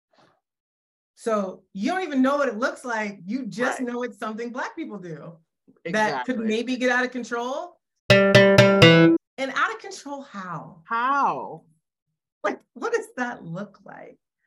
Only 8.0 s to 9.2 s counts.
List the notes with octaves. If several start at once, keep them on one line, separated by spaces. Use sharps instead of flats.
G3
G3
G3
E3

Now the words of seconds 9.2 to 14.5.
And out of control how? How? Like what does that look like?